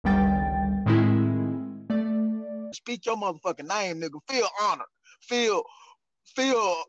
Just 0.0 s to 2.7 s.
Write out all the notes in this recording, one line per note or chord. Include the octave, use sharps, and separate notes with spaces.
G1 C#2 D#3 G3 G5 A6
A2 D#3 G#3 C4 E4
A3 D5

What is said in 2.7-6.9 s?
speak your motherfucking name, nigga, feel honored. Feel feel